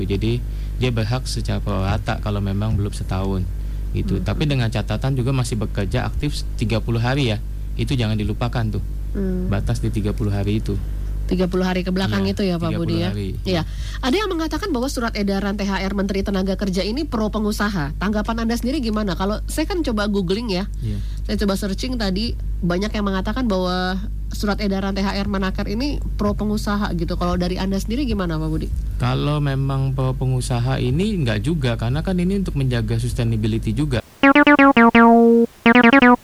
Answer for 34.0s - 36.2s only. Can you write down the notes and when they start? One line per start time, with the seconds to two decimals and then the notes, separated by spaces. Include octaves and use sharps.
34.23 C#4
34.35 D4
34.47 D4
34.59 C#4
34.77 A#3
34.95 A#3
35.66 A#3
35.75 B3
35.83 A#3
35.93 C#4
36.02 B3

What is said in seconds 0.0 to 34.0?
Jadi dia berhak secara rata kalau memang belum setahun Hmm. gitu. Tapi dengan catatan juga masih bekerja aktif 30 hari ya. Itu jangan dilupakan tuh. Hmm. Batas di 30 hari itu. 30 hari ke belakang Iya, itu ya Pak 30 Budi ya. hari. Iya. Ada yang mengatakan bahwa surat edaran THR Menteri Tenaga Kerja ini pro pengusaha. Tanggapan Anda sendiri gimana? Kalau saya kan coba googling ya. Iya. Saya coba searching tadi banyak yang mengatakan bahwa surat edaran THR Menaker ini pro pengusaha gitu. Kalau dari Anda sendiri gimana Pak Budi? Kalau memang pe- pengusaha ini nggak juga karena kan ini untuk menjaga sustainability juga.